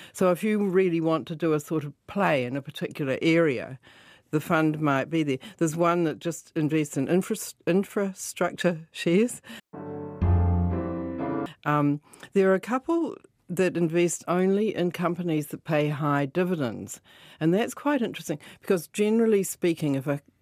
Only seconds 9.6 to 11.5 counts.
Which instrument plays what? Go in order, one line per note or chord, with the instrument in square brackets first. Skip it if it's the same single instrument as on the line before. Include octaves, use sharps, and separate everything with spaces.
[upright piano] G2 D3 F#3 A3
[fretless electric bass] F2 [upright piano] F3 A3 D4 F4 G#4
[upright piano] E3 G3 C4
C#3 E3 A3 D4 F4